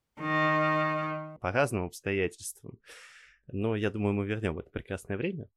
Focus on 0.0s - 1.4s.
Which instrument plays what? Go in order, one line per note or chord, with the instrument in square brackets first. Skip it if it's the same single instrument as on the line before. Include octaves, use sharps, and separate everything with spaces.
[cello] D#3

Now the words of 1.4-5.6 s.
по разным обстоятельствам. Но я думаю, мы вернем это прекрасное время.